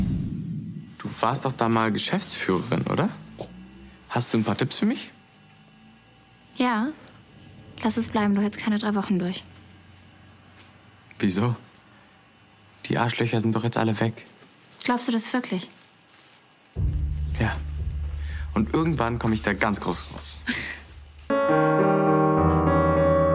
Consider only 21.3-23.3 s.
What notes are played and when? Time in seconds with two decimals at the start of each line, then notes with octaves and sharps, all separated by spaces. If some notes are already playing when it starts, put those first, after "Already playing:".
Already playing: A3 C#4
21.49 D#3
21.79 G3
22.07 D#3
22.37 E2
22.67 C#4
22.97 C#4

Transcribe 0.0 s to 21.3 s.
Du warst doch da mal Geschäftsführerin, oder? Hast du ein paar Tipps für mich? Ja. Lass es bleiben, du hältst keine drei Wochen durch. Wieso? Die Arschlöcher sind doch jetzt alle weg. Glaubst du das wirklich? Ja. Und irgendwann komme ich da ganz groß raus.